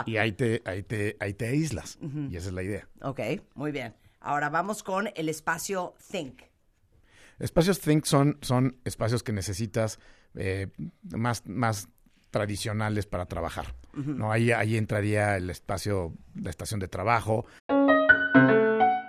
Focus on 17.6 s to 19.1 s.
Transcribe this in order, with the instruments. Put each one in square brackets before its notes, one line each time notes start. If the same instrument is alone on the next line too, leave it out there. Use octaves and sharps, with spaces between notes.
[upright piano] C#4
D#5
F#6
C3
A3
F#5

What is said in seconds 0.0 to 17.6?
y ahí te, ahí te, ahí te aíslas. Y esa es la idea. Ok, muy bien. Ahora vamos con el espacio think. Espacios Think son, son espacios que necesitas eh, más, más tradicionales para trabajar. ¿no? Ahí, ahí entraría el espacio, la estación de trabajo